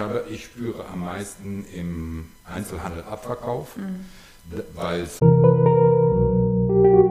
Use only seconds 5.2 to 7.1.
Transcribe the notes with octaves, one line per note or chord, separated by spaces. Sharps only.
E2 C3 E3 A#4
B4
A#4
C2 B2 F#3
G4
G4
F#4